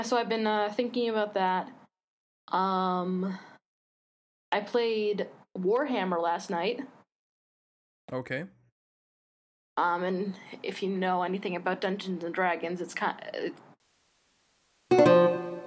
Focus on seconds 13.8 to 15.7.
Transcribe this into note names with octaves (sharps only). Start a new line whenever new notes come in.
F#4
D4
F3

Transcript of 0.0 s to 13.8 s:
So I've been uh, thinking about that. Um, I played Warhammer last night. Okay. Um, and if you know anything about Dungeons and Dragons, it's kind